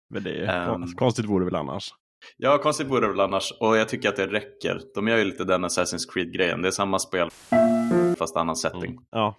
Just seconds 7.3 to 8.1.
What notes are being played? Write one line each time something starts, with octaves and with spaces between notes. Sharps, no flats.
A#2 E5
F3